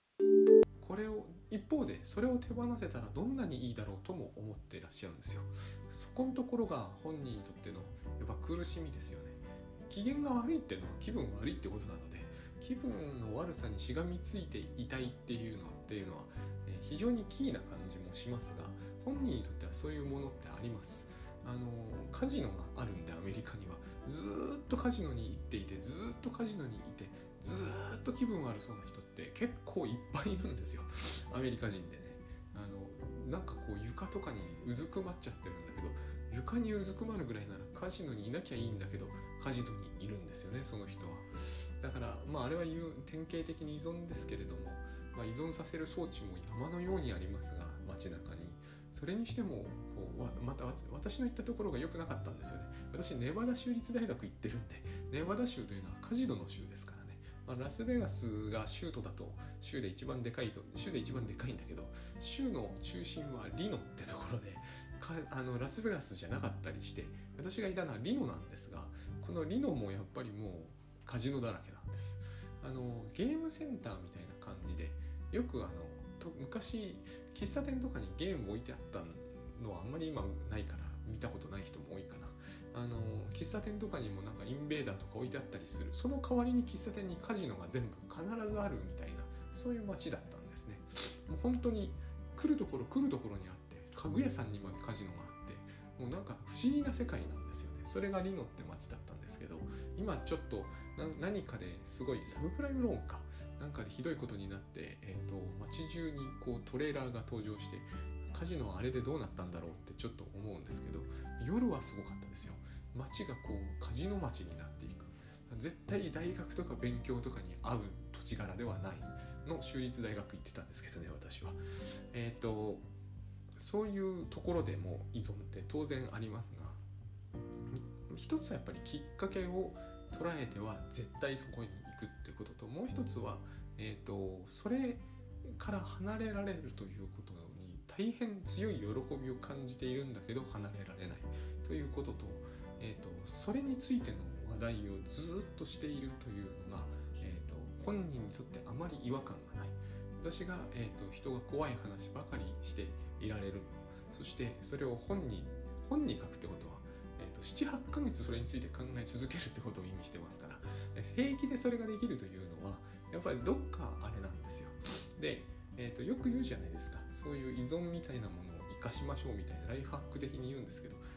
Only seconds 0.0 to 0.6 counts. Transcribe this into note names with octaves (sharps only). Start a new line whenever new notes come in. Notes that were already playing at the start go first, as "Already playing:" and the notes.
A3 D4 F#4 G4
A4